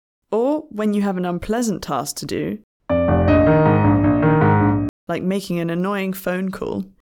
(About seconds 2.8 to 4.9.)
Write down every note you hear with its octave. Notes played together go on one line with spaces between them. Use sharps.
F2 D5
F1
A#1 D#5
D#3
G#2
A#1
A#1
D#3
G#2
A#1